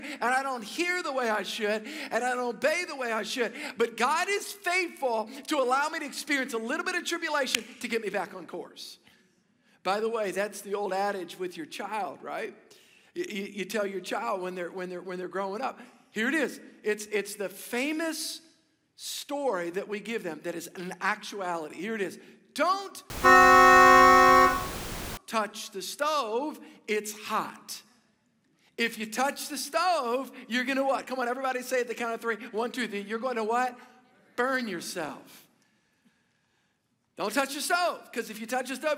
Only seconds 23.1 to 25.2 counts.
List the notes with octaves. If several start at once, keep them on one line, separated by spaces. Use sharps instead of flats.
C4 F#4